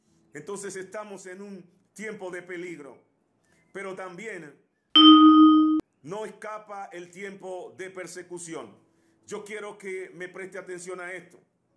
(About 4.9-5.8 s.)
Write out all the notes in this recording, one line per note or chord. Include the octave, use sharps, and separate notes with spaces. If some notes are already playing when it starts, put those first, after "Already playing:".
D#4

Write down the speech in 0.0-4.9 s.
Entonces estamos en un tiempo de peligro. Pero también